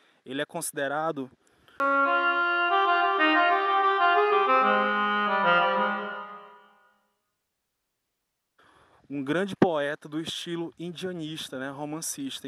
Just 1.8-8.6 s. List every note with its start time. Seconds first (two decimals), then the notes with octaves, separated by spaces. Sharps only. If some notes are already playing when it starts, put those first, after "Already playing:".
Already playing: C#4
2.06 F4
2.70 G4
2.86 F4
3.02 G4
3.19 D#4
3.34 F4
3.50 G4
3.67 G4
3.83 G4
4.00 F4
4.15 G#4
4.31 G4
4.47 C4
4.63 G#3
5.28 G3
5.44 F3
5.60 G3
5.76 G#3